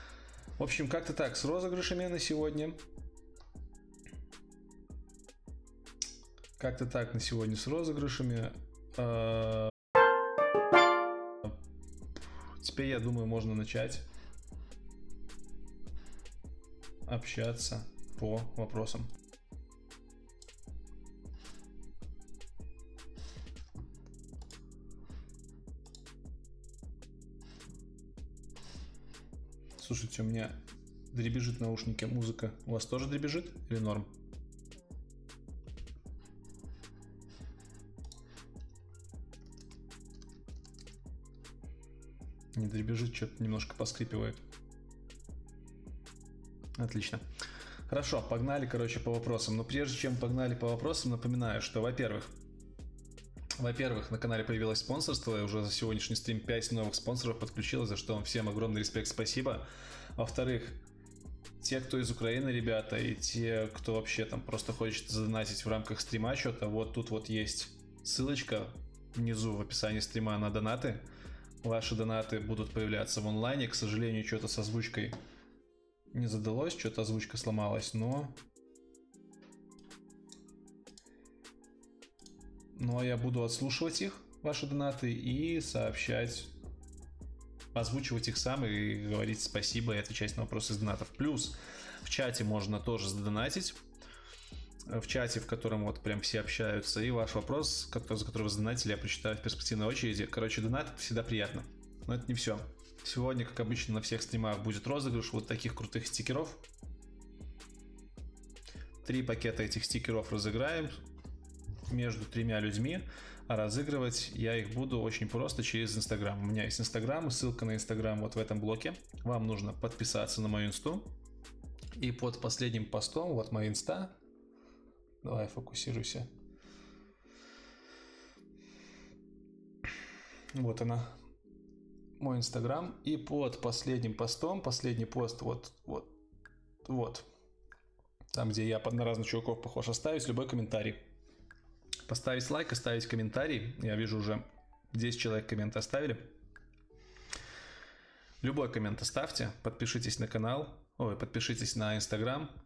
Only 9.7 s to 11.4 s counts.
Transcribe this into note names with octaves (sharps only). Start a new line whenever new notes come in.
A#4 C5 A5
D5
G#4
F4 D5 F5 A5 C6 D6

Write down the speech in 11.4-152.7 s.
Теперь, я думаю, можно начать общаться по вопросам. Слушайте, у меня дребежит наушники, музыка. У вас тоже дребежит или норм? Не дребежит, что-то немножко поскрипивает. Отлично. Хорошо, погнали, короче, по вопросам. Но прежде чем погнали по вопросам, напоминаю, что, во-первых, во-первых, на канале появилось спонсорство, и уже за сегодняшний стрим 5 новых спонсоров подключилось, за что вам всем огромный респект, спасибо. Во-вторых, те, кто из Украины, ребята, и те, кто вообще там просто хочет задонатить в рамках стрима что-то, вот тут вот есть ссылочка внизу в описании стрима на донаты. Ваши донаты будут появляться в онлайне. К сожалению, что-то с озвучкой не задалось, что-то озвучка сломалась, но... Но я буду отслушивать их, ваши донаты, и сообщать, озвучивать их сам и говорить спасибо и отвечать на вопросы из донатов. Плюс в чате можно тоже задонатить в чате, в котором вот прям все общаются, и ваш вопрос, который, за который вы задонатили, я прочитаю в перспективной очереди. Короче, донат это всегда приятно. Но это не все. Сегодня, как обычно, на всех стримах будет розыгрыш вот таких крутых стикеров. Три пакета этих стикеров разыграем между тремя людьми, а разыгрывать я их буду очень просто через Инстаграм. У меня есть Инстаграм, ссылка на Инстаграм вот в этом блоке. Вам нужно подписаться на мою инсту. И под последним постом, вот моя инста, Давай, фокусируйся. Вот она. Мой инстаграм. И под последним постом, последний пост, вот, вот, вот. Там, где я на разных чуваков похож, оставить любой комментарий. Поставить лайк, оставить комментарий. Я вижу уже 10 человек комменты оставили. Любой коммент оставьте, подпишитесь на канал, ой, подпишитесь на инстаграм